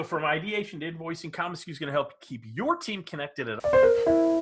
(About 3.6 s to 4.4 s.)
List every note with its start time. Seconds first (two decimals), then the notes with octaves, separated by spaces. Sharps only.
3.64 D5
3.73 C5
3.83 A#4
4.06 E4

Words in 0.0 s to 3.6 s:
from ideation to invoicing, Common SKU is going to help keep your team connected at